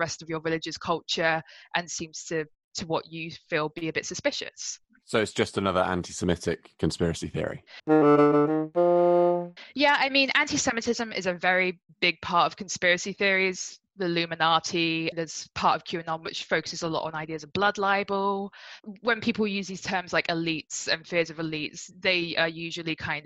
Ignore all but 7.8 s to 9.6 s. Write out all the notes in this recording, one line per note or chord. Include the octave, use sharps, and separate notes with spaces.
D#3
D3
D3
D3
D#3
F3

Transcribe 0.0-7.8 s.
rest of your village's culture and seems to to what you feel be a bit suspicious so it's just another anti-Semitic conspiracy theory.